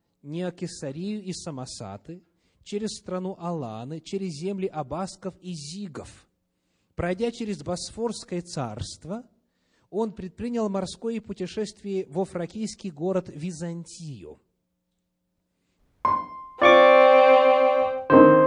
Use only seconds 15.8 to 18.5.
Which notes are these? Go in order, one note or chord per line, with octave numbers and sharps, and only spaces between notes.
C6
C4 F4 D5 C#6 D6
D3 D#3 C4 C5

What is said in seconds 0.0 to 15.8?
Неокесарию и Самосаты, через страну Аланы, через земли Абасков и Зигов. Пройдя через Босфорское царство, он предпринял морское путешествие во фракийский город Византию.